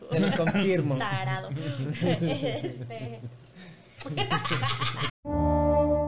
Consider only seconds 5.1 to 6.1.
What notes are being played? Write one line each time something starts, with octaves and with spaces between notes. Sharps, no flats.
D#2 D4